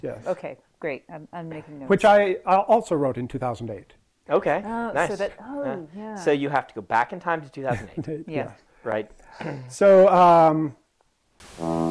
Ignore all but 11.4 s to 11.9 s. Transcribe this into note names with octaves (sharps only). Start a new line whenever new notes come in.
E2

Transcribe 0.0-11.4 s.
yes. Okay, great. I'm, I'm making notes. Which I, I also wrote in 2008. Okay. Oh, so nice. that- oh, yeah. So you have to go back in time to 2008, yeah. right? So um,